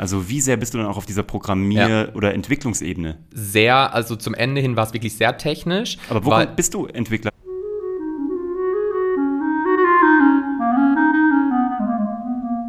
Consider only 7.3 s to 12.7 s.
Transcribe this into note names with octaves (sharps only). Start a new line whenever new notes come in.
F#4
G#4
F#4
D#4
C#4
F#4
F4
F#4
G#4
F#4
C#4
D#4
F#4
F#4
F4
D#4
C#4
A#3
B3
C#4
D#4
D#4
C#4
B3
B3
G#3
A#3
G#3
A#3
B3
A#3